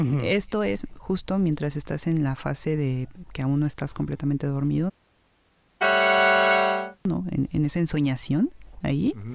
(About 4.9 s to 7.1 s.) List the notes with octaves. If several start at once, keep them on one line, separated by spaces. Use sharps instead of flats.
G3 A3 C#5 F#5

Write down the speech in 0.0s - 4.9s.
Esto es justo mientras estás en la fase de que aún no estás completamente dormido,